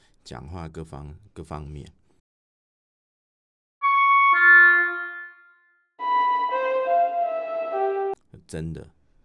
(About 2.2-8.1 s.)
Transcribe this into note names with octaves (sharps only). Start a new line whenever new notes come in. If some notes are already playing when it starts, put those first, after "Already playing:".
C#6
F4
B5
C5
F5
E5
G4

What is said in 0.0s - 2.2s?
讲话各方各方面，